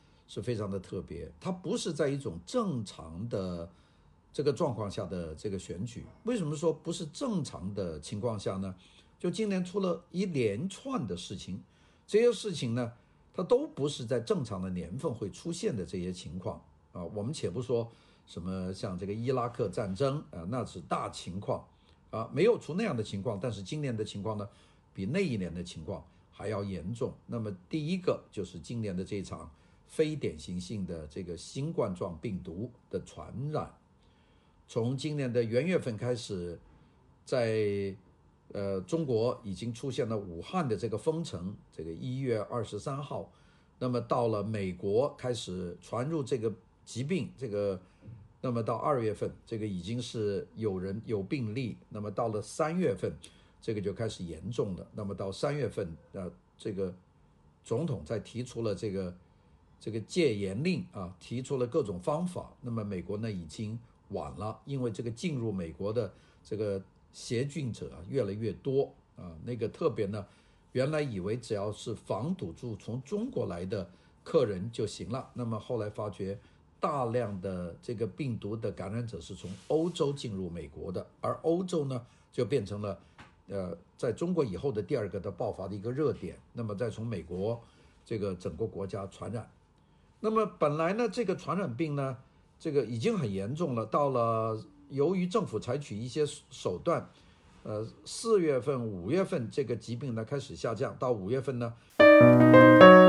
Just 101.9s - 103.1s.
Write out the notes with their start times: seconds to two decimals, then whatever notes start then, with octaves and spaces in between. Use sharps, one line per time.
101.99 D#4 D5
102.20 B2
102.40 D#4
102.54 C5
102.61 D#4
102.81 F#3 C#5